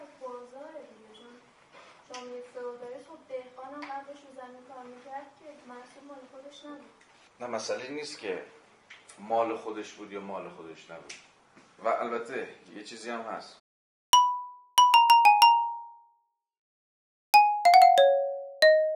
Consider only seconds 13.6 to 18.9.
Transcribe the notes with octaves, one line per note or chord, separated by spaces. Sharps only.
B5
B5
A#5
A#5
G#5
A#5
G#5
F5
F#5
F5
C#5
D#5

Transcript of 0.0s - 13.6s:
بازار دیگه چون جامعه فئودالیسم خب دهقان هم قبلش زمین کار می‌کرد که محصول مال خودش نبود. نه مسئله نیست که مال خودش بود یا مال خودش نبود. و البته یه چیزی هم هست.